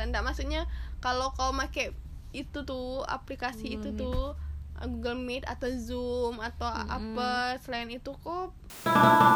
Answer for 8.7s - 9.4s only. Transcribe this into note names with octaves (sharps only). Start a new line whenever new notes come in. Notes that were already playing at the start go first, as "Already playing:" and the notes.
E4
D4
E4
D4